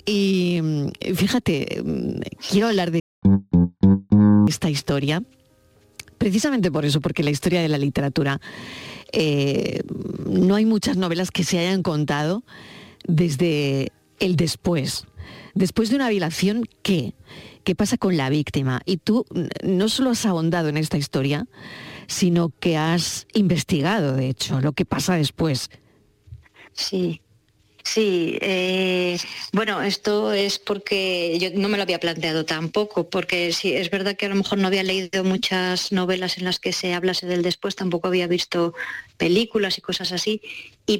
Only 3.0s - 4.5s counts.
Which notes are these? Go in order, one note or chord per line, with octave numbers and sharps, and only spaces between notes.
G2
F2
G2
G#2